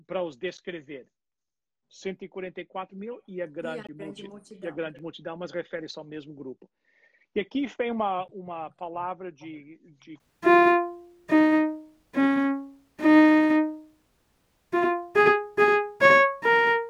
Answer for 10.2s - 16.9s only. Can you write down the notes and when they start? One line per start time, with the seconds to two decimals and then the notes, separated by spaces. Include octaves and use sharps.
10.44 F4
11.30 D#4
12.15 C#4
13.01 D#4
14.73 F4
15.16 G#4
15.58 G#4
16.01 C#5
16.44 A#4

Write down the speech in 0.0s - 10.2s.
para os descrever. 144 mil e a grande, e a grande multidão. E a grande multidão, mas refere-se ao mesmo grupo. E aqui vem uma, uma palavra de, de